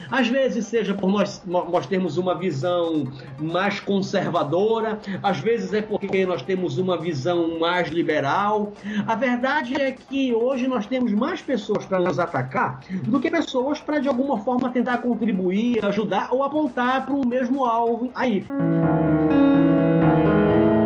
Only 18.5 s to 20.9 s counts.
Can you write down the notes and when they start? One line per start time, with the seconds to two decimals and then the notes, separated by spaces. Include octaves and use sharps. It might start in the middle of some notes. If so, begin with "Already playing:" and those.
Already playing: C#4
18.59 E3
18.83 D#2
19.07 D#3
19.30 C#4
19.54 E3
19.78 E3
20.02 D#2
20.25 G#3
20.50 A2